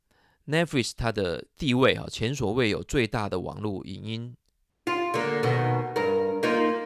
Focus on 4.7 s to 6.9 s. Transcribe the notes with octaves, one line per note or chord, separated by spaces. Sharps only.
F4
D3 A#3
D#2 B2 D#3
G2 A#4
A#3 D#4 F4